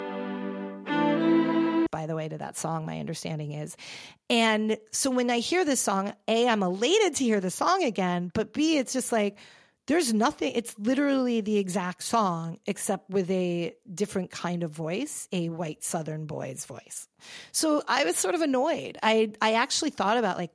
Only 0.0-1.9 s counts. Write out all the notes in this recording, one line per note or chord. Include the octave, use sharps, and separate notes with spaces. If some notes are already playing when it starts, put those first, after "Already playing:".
Already playing: G3 B3 D4
E3 A3 C4 D4
E4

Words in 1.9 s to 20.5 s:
by the way, to that song, my understanding is. And so when I hear this song, A, I'm elated to hear the song again, but B, it's just like, there's nothing it's literally the exact song except with a different kind of voice a white southern boy's voice so i was sort of annoyed i i actually thought about like